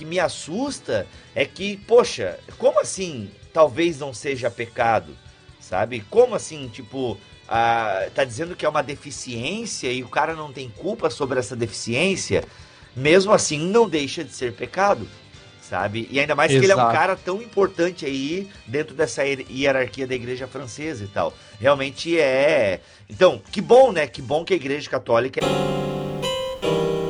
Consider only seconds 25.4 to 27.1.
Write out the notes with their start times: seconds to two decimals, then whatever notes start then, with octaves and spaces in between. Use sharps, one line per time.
25.41 G2 D3 F#3 C4 C#4 F4
26.23 B4 C5 B5
26.63 G2 D#3 E3 G3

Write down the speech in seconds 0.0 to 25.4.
me assusta é que, poxa, como assim talvez não seja pecado? Sabe? Como assim, tipo, ah, tá dizendo que é uma deficiência e o cara não tem culpa sobre essa deficiência? Mesmo assim, não deixa de ser pecado. Sabe? E ainda mais que ele é um Exato. cara tão importante aí dentro dessa hier- hierarquia da igreja francesa e tal. Realmente é. Então, que bom, né? Que bom que a igreja católica